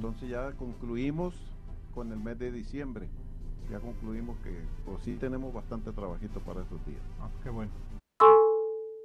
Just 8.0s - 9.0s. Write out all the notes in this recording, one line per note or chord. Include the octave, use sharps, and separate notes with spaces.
A4 G#5 C6 C#6 E6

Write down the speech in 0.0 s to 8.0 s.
Entonces ya concluimos con el mes de diciembre. Ya concluimos que pues sí tenemos bastante trabajito para estos días. Ah, qué bueno.